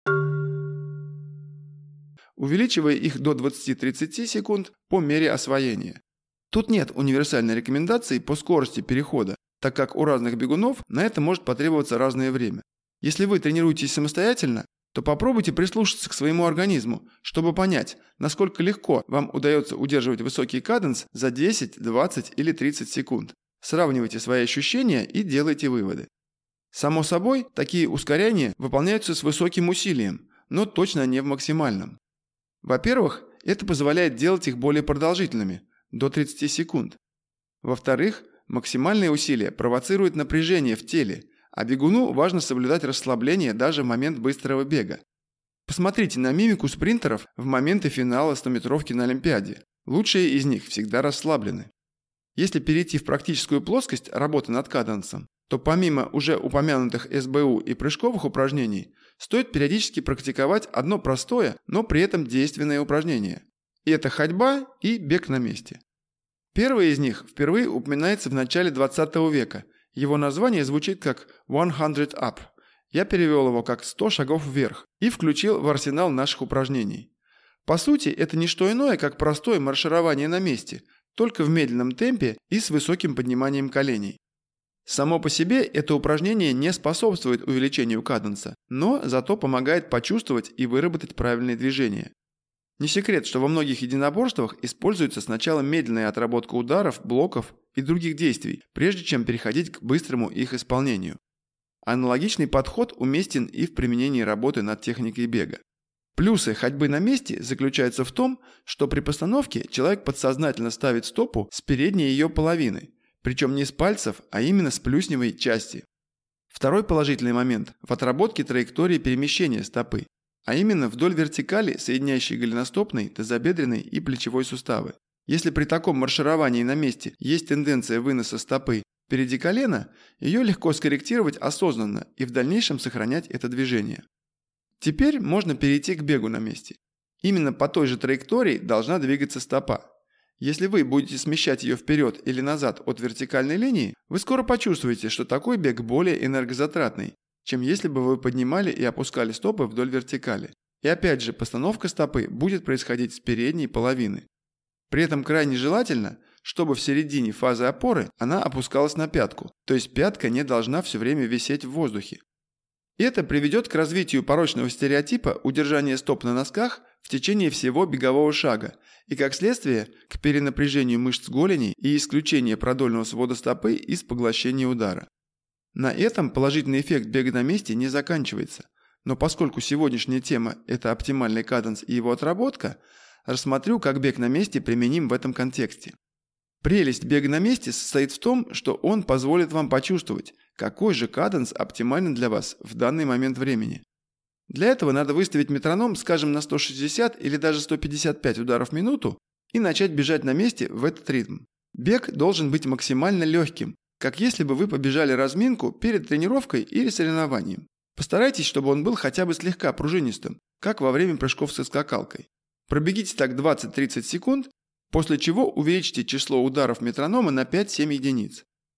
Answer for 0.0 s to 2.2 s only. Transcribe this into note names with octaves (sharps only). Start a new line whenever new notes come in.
D3 G4 C#6 F6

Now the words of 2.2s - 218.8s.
увеличивая их до 20-30 секунд по мере освоения. Тут нет универсальной рекомендации по скорости перехода, так как у разных бегунов на это может потребоваться разное время. Если вы тренируетесь самостоятельно, то попробуйте прислушаться к своему организму, чтобы понять, насколько легко вам удается удерживать высокий каденс за 10, 20 или 30 секунд. Сравнивайте свои ощущения и делайте выводы. Само собой, такие ускоряния выполняются с высоким усилием, но точно не в максимальном. Во-первых, это позволяет делать их более продолжительными, до 30 секунд. Во-вторых, максимальные усилия провоцируют напряжение в теле, а бегуну важно соблюдать расслабление даже в момент быстрого бега. Посмотрите на мимику спринтеров в моменты финала 100-метровки на Олимпиаде. Лучшие из них всегда расслаблены. Если перейти в практическую плоскость работы над каденсом, то помимо уже упомянутых СБУ и прыжковых упражнений, стоит периодически практиковать одно простое, но при этом действенное упражнение. И это ходьба и бег на месте. Первое из них впервые упоминается в начале 20 века– его название звучит как «100 up». Я перевел его как «100 шагов вверх» и включил в арсенал наших упражнений. По сути, это не что иное, как простое марширование на месте, только в медленном темпе и с высоким подниманием коленей. Само по себе это упражнение не способствует увеличению каденса, но зато помогает почувствовать и выработать правильные движения. Не секрет, что во многих единоборствах используется сначала медленная отработка ударов, блоков и других действий, прежде чем переходить к быстрому их исполнению. Аналогичный подход уместен и в применении работы над техникой бега. Плюсы ходьбы на месте заключаются в том, что при постановке человек подсознательно ставит стопу с передней ее половины, причем не с пальцев, а именно с плюсневой части. Второй положительный момент в отработке траектории перемещения стопы, а именно вдоль вертикали, соединяющей голеностопный, тазобедренный и плечевой суставы. Если при таком маршировании на месте есть тенденция выноса стопы впереди колена, ее легко скорректировать осознанно и в дальнейшем сохранять это движение. Теперь можно перейти к бегу на месте. Именно по той же траектории должна двигаться стопа. Если вы будете смещать ее вперед или назад от вертикальной линии, вы скоро почувствуете, что такой бег более энергозатратный, чем если бы вы поднимали и опускали стопы вдоль вертикали. И опять же, постановка стопы будет происходить с передней половины. При этом крайне желательно, чтобы в середине фазы опоры она опускалась на пятку, то есть пятка не должна все время висеть в воздухе. Это приведет к развитию порочного стереотипа удержания стоп на носках в течение всего бегового шага и, как следствие, к перенапряжению мышц голени и исключению продольного свода стопы из поглощения удара. На этом положительный эффект бега на месте не заканчивается, но поскольку сегодняшняя тема– это оптимальный каденс и его отработка– рассмотрю, как бег на месте применим в этом контексте. Прелесть бега на месте состоит в том, что он позволит вам почувствовать, какой же каденс оптимален для вас в данный момент времени. Для этого надо выставить метроном, скажем, на 160 или даже 155 ударов в минуту и начать бежать на месте в этот ритм. Бег должен быть максимально легким, как если бы вы побежали разминку перед тренировкой или соревнованием. Постарайтесь, чтобы он был хотя бы слегка пружинистым, как во время прыжков со скакалкой. Пробегите так 20-30 секунд, после чего увеличьте число ударов метронома на 5-7 единиц.